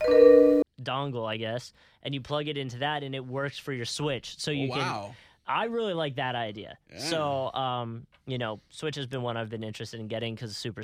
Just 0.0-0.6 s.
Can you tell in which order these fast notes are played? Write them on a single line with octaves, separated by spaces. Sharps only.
D#5 B4 D4 A#4